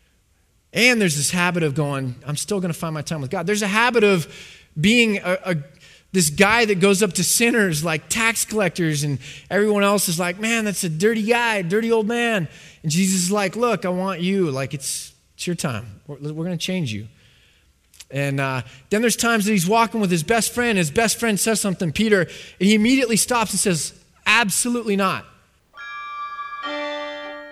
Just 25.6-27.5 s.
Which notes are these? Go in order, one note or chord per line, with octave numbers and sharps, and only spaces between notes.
D6 F6 G#6 D7
D4 G4 F6 A#6 G7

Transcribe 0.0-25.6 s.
And there's this habit of going, I'm still going to find my time with God. There's a habit of being a, a, this guy that goes up to sinners like tax collectors, and everyone else is like, man, that's a dirty guy, dirty old man. And Jesus is like, look, I want you. Like, it's, it's your time. We're, we're going to change you. And uh, then there's times that he's walking with his best friend. His best friend says something, Peter, and he immediately stops and says, Absolutely not.